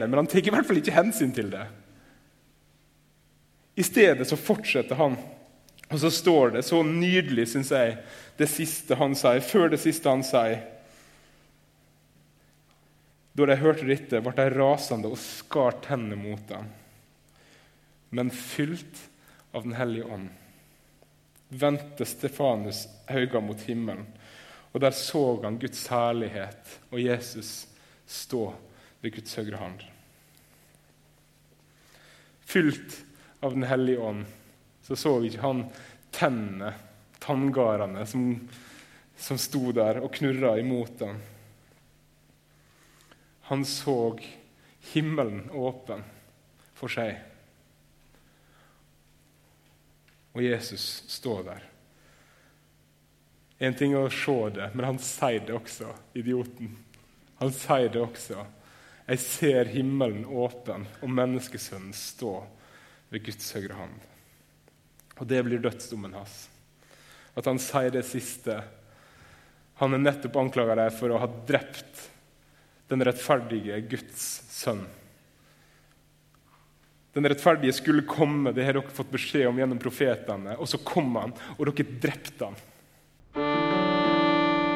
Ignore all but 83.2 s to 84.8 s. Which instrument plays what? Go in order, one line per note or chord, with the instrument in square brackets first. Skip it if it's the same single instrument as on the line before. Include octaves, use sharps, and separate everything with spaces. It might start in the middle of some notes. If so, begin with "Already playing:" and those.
[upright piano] D3 [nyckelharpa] D4
[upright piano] E3
F#3
E3